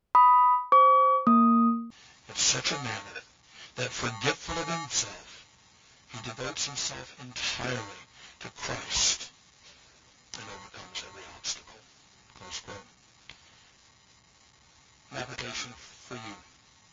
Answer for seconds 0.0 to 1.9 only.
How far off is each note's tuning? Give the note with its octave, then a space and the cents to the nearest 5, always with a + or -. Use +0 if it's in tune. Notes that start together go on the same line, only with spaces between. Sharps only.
B5 +0 D#6 +5
C5 +0 C#6 +45
A#3 -10 D#6 +0